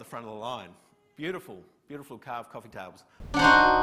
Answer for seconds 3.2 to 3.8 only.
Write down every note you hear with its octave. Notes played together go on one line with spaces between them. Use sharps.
D4 D#4 F#4 C5 F#5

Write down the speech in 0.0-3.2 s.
the front of the line. Beautiful, beautiful carved coffee tables.